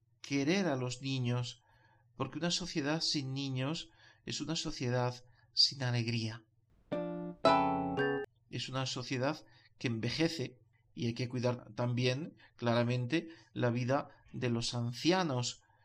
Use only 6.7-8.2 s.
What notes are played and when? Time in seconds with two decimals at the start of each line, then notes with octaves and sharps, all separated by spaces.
6.92 F3 D4
7.45 F2 C#3 C#4 A4 B4 E5 G5 G#5
7.97 C#3 B3 G#4 G6 A6